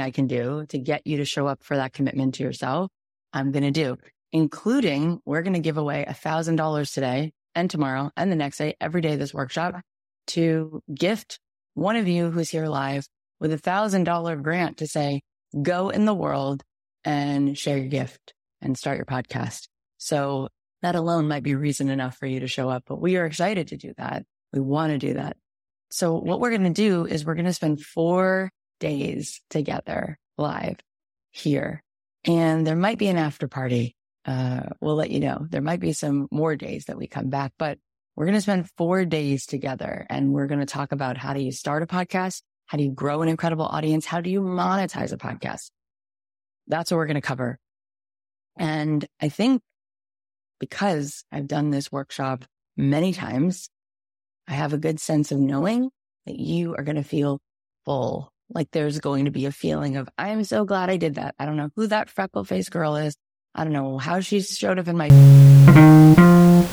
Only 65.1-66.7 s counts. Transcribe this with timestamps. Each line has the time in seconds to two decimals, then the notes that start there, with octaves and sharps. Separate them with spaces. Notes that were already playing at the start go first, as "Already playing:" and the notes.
Already playing: C#3
65.67 F3
65.75 D#3
66.18 F3